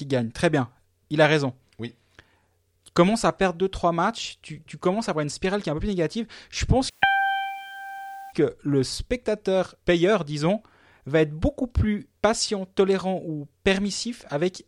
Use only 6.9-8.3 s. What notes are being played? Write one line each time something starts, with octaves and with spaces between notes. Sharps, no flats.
G5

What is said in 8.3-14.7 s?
que le spectateur payeur, disons, va être beaucoup plus patient, tolérant ou permissif avec